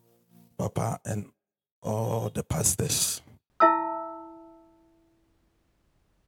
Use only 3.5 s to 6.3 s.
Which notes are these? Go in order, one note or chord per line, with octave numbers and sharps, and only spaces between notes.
E4 E5 A5 E6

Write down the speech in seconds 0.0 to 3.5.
Papa and all the pastors